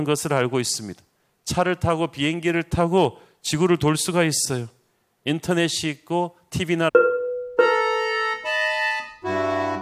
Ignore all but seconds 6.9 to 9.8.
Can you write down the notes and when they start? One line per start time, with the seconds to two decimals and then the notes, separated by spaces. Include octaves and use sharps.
6.95 B4
7.59 A4 B4 A#5
8.45 D#5 A5 B5
9.24 G2 E4 F#4